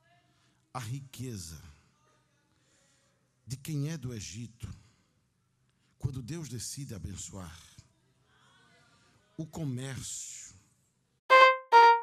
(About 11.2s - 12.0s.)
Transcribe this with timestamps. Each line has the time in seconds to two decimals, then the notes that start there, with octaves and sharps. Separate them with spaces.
11.30 C5
11.73 A#4